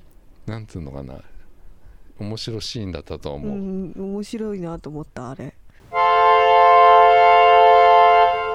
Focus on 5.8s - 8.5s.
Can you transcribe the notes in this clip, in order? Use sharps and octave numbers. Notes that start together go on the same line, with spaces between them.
A4 C5 F5